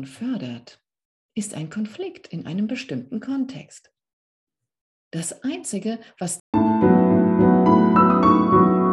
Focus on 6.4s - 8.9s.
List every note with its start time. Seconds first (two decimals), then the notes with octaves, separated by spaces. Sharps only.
6.54 A2 A5
6.81 F#3 B3
7.10 A2
7.39 F#3 B3
7.66 A2 B5
7.95 F#3 B3 E6
8.10 D#6
8.23 A2 C#6
8.52 F#3 B3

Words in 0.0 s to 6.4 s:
fördert, ist ein Konflikt in einem bestimmten Kontext. Das Einzige, was